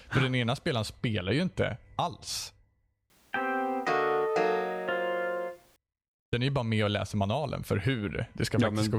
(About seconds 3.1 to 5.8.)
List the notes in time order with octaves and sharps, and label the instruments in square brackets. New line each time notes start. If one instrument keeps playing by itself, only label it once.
[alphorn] B3 [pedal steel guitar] C4 G4 G5
[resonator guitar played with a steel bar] D3 A#3 F#4 [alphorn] A4 [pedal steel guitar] D#5
[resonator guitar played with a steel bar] F#3 A#3 D#4
[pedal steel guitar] F4 [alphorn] C5